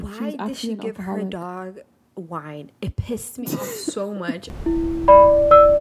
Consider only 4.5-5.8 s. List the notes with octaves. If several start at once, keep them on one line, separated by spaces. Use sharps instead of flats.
E4
D5 B5
D5 E6